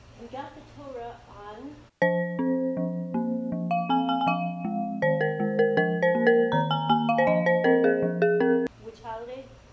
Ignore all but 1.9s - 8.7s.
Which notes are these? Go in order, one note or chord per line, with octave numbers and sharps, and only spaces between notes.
F3 C5
C4
F3
A#3
F3
F5
C4 G#5
G#5
G#5
F3 F5
G#3
D#3 C5
A#4
G#3
A#4
F3 A#4
C5
A#3
A#4
D#3 A#5
G#5
A#3 G#5
F5
C5
F3 D#5
C5
C4 A#4
G#4
F3
G#4
C4 A#4